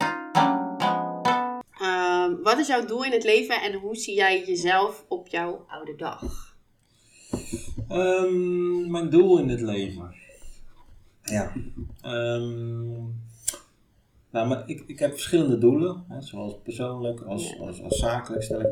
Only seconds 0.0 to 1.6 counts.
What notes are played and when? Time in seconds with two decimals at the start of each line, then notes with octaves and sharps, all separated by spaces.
0.01 D#4 F4
0.35 F#3 G3 A3 A#3 C#4 D4
0.80 F3 G#3 B3
1.25 B3 A4